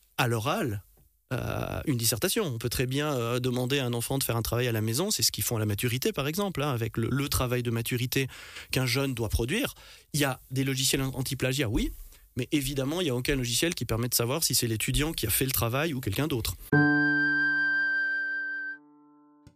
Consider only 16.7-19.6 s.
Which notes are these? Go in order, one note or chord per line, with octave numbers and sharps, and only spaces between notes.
D3 G6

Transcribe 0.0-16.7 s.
à l'oral euh, une dissertation. On peut très bien euh, demander à un enfant de faire un travail à la maison, c'est ce qu'ils font à la maturité par exemple, hein, avec le, le travail de maturité qu'un jeune doit produire. Il y a des logiciels anti-plagiat, oui, mais évidemment, il n'y a aucun logiciel qui permet de savoir si c'est l'étudiant qui a fait le travail ou quelqu'un d'autre.